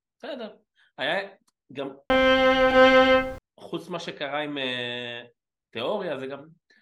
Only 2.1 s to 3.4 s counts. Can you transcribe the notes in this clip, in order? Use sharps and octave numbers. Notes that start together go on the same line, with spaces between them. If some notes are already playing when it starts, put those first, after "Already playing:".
Already playing: C4
C4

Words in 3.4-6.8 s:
חוץ מה שקרה עם אה, תיאוריה זה גם,